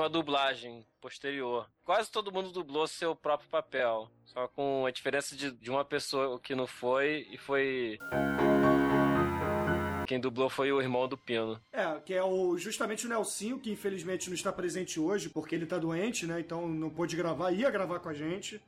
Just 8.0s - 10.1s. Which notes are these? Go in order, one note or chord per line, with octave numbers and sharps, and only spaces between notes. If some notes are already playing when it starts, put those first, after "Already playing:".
Already playing: F6
C#2
C#3 F3 G#3
C#2 C#6
C#3 F3 G#3
F2 D#6
D#3 G#3
F2 F#6